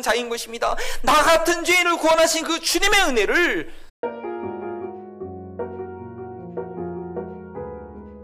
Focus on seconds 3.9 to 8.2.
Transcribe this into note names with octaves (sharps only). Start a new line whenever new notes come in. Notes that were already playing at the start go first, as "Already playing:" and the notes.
A#3 A#4 D5
F4 G#4
G#2 F#4
F4 G#4
G#3 F#4
F#2 F#4
A#3 F#4 A#4
F#4
A#2
F#4
F3
F#4 A#4
F2 F4 G#4
F#4
G#3 F#4 A#4
D2 G#4 B4
G#3